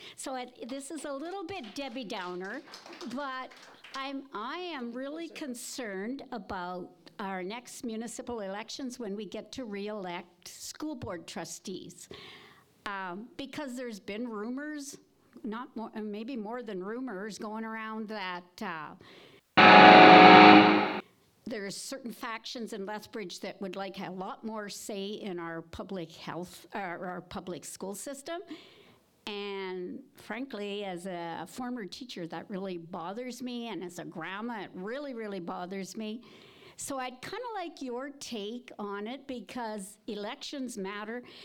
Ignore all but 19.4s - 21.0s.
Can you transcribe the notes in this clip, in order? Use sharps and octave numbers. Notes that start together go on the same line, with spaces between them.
G#2 F#3